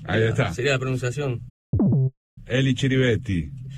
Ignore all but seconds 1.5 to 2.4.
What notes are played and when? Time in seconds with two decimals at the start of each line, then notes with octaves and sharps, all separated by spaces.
1.73 E2
1.80 F#3
1.86 A2
1.92 C3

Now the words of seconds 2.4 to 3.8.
Eli Chiribetti.